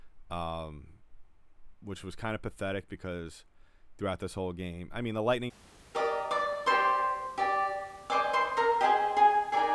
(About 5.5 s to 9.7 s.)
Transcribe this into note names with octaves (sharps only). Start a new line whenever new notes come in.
G4 A#4 D5 D#5 D6
D5 D6
G4 C5 D5 C6
G4 D5
G#4 C5 D5 D#5 D6
C5 C6
A#4 A#5
G4 G#4 C5 D#5 G5
G#4 G#5
D#4 G#4 A#4 D5 G#5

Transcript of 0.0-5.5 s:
um, which was kind of pathetic because throughout this whole game, I mean the Lightning.